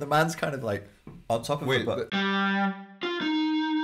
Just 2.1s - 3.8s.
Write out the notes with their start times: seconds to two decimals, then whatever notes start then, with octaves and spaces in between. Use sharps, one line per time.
2.13 G3
3.03 F4
3.21 D#4